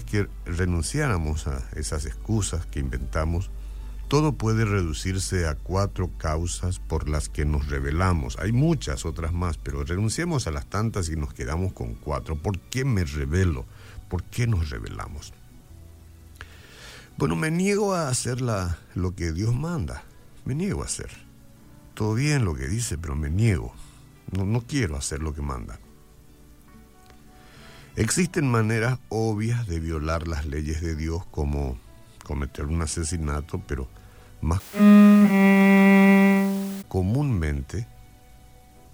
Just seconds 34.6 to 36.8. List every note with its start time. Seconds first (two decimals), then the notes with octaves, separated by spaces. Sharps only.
34.75 G#3
35.30 G3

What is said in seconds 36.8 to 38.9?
comúnmente